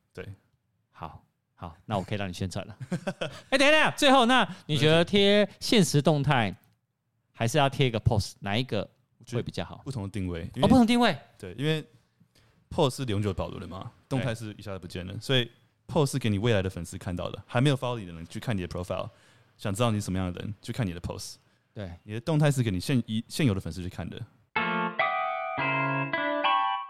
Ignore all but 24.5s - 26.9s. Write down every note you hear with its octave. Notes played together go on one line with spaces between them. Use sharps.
F3 A3 A#3 A4
E5 F#5 G5 D6 D#6
C#3 E4 A#4 C5
D4 E4
G5 A5 B5 C#6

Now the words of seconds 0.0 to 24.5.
对，好，好，那我可以让你宣传了。哎，等一下，最后，那你觉得贴现实动态 还是要贴一个 post，哪一个 会比较好？不同的定位哦，不同定位。对，因为 post 是永久保留的嘛，动态是一下子不见了，所以 post 是给你未来的粉丝看到的，还没有 follow 你的人去看你的 profile，想知道你什么样的人去看你的 post。对，你的动态是给你现一现有的粉丝去看的，